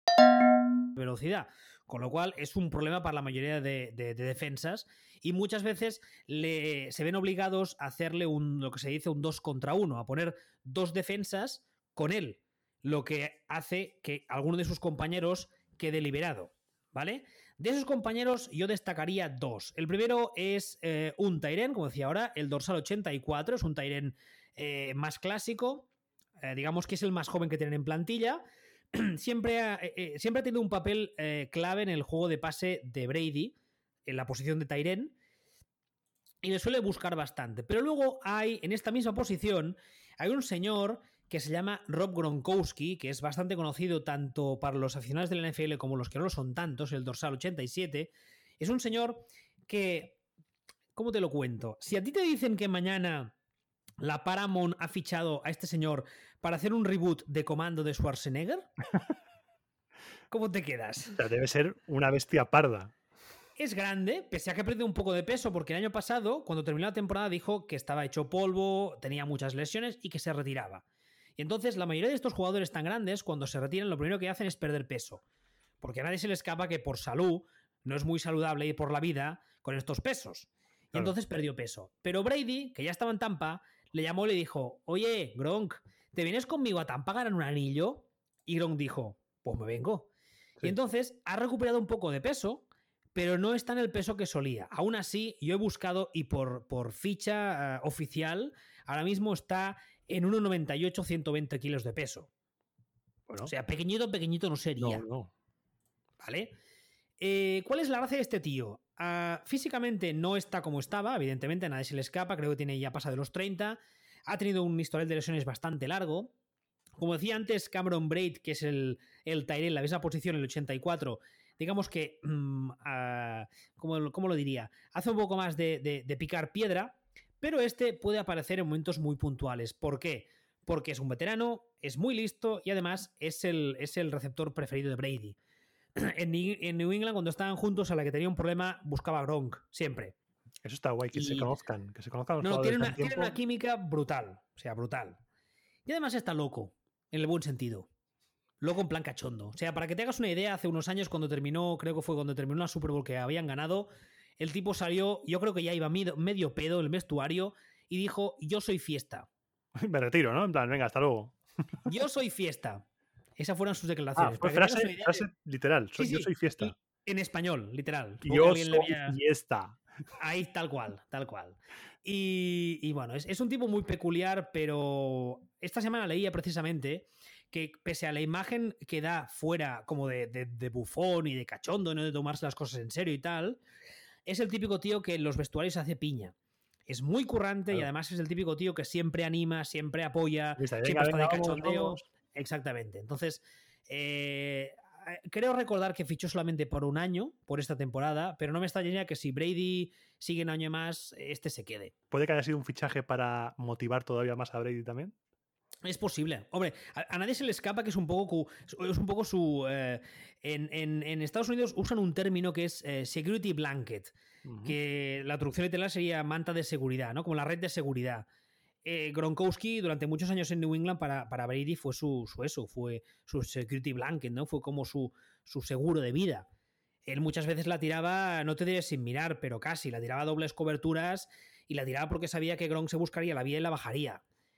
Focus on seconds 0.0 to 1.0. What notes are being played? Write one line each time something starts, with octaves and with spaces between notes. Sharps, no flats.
F5
B3 D#5 F#5
B3